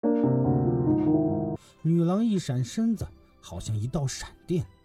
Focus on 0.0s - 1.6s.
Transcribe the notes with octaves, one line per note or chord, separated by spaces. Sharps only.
A#3 D4
C3
D2
F3
G#2 D#4
D#3
E4
G#2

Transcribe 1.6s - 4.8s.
女郎一闪身子，好像一道闪电，